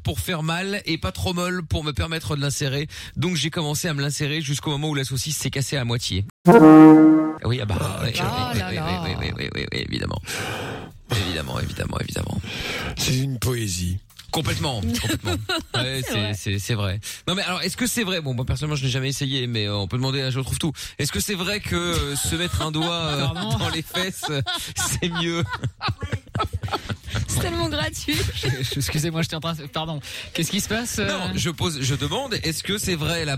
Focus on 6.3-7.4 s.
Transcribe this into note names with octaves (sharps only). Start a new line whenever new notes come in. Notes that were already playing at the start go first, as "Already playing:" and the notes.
F3
A#3
D#3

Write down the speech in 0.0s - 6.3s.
pour faire mal et pas trop molle pour me permettre de l'insérer. Donc j'ai commencé à me l'insérer jusqu'au moment où la saucisse s'est cassée à moitié.